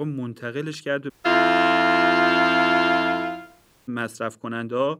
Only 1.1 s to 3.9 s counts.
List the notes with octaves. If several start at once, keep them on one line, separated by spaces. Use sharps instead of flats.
F2 E4 F4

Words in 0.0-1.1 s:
منتقلش کرد به